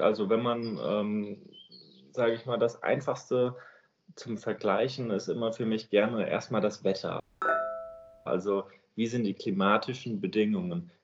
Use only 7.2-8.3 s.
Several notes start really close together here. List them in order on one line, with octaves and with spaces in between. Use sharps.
E6 C5 E5